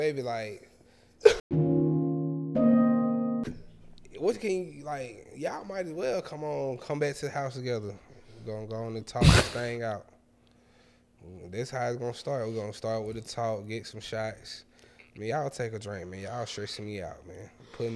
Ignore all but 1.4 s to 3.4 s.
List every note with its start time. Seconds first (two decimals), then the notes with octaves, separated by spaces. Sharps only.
1.51 D#3 C#4 F4
2.55 A#3 C4 C5 D#5